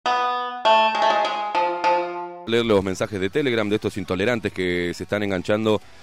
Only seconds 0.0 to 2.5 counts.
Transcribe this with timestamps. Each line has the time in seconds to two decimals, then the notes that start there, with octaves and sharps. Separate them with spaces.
0.06 B3
0.65 A3
0.95 G#3
1.02 A3
1.10 G#3
1.25 G#3
1.55 F3
1.84 F3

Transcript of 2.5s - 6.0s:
leer los mensajes de Telegram de estos intolerantes que se están enganchando